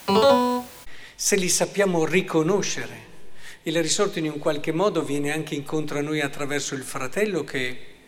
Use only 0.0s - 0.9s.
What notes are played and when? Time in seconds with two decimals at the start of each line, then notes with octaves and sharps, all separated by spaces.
0.08 G3
0.15 A3
0.22 C#4
0.29 B3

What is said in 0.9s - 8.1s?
se li sappiamo riconoscere. Il risorto in un qualche modo viene anche incontro a noi attraverso il fratello che